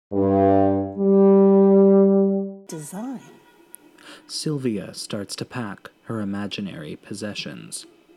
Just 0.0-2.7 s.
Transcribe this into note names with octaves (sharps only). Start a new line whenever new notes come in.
G2
G3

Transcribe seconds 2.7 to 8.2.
design. Sylvia starts to pack her imaginary possessions.